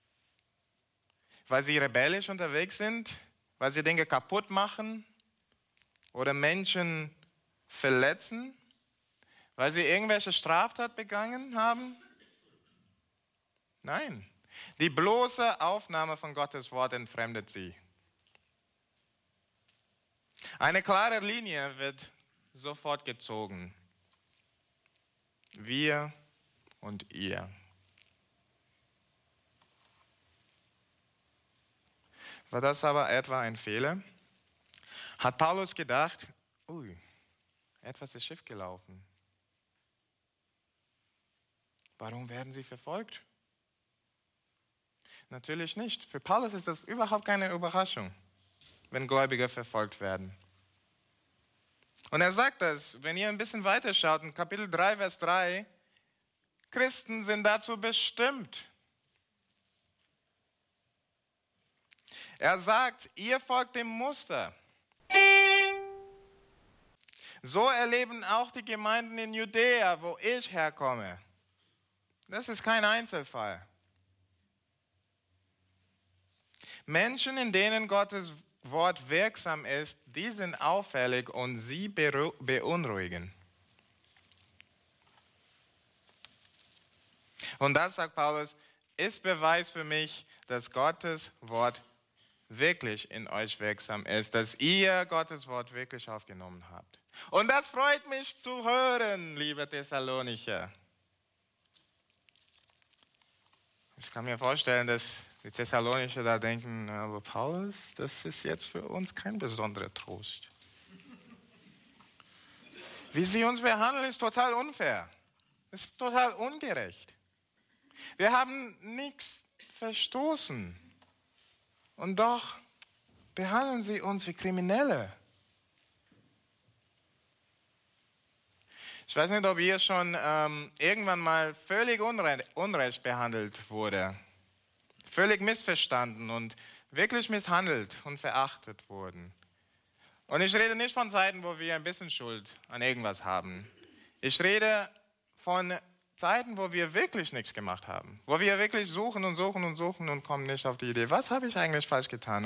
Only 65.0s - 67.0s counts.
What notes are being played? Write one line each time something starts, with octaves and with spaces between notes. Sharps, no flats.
G4